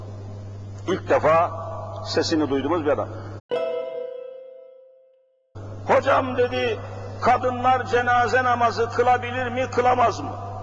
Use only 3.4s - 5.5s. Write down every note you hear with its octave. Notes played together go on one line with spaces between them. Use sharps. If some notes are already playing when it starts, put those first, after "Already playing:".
B4 C5 E5